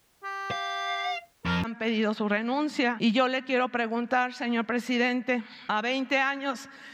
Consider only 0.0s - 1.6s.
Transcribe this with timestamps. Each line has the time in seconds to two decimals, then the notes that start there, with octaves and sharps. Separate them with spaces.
0.24 G4
0.51 F5
1.46 F2 A#4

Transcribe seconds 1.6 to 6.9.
han pedido su renuncia. Y yo le quiero preguntar, señor presidente, a 20 años